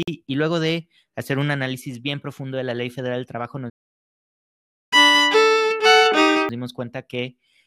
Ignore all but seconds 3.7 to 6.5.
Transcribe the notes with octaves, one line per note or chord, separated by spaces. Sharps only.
D4 B5
A4
A4 F#5
D#4 G4